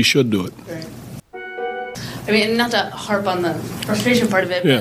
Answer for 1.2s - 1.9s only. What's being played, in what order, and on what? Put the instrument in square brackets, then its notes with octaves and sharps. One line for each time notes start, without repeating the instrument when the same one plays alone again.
[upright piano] F#4 A#4 [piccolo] F#5
[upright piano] G4 B4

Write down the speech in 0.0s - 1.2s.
should do it. Right.